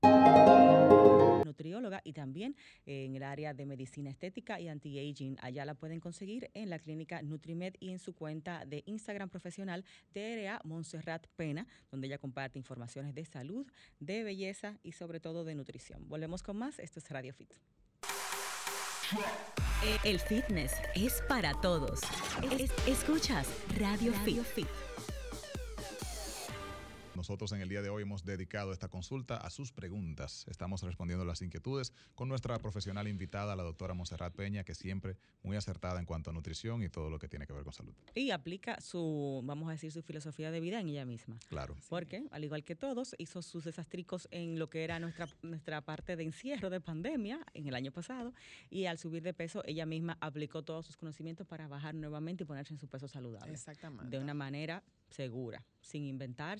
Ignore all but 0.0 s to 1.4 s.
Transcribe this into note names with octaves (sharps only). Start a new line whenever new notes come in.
C4 D#5 G#5
D#3 F5
D#5
C4 C5 F5
D#3
C3 G#4 C5
G#4 C5
C3
F4 A#4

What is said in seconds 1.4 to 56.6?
nutrióloga y también en el área de medicina estética y anti-aging. Allá la pueden conseguir en la clínica Nutrimed y en su cuenta de Instagram profesional TRA Montserrat Pena, donde ella comparte informaciones de salud, de belleza y sobre todo de nutrición. Volvemos con más. Esto es Radio Fit. El fitness es para todos. escuchas Radio, Fit. Nosotros en el día de hoy hemos dedicado esta consulta a sus preguntas. Estamos respondiendo las inquietudes con nuestra profesional invitada, la doctora Monserrat Peña, que siempre muy acertada en cuanto a nutrición y todo lo que tiene que ver con salud. Y aplica su, vamos a decir, su filosofía de vida en ella misma. Claro. Porque, al igual que todos, hizo sus desastricos en lo que era nuestra, nuestra parte de encierro de pandemia en el año pasado y al subir de peso, ella misma aplicó todos sus conocimientos para bajar nuevamente y ponerse en su peso saludable. Exactamente. De una manera segura, sin inventar,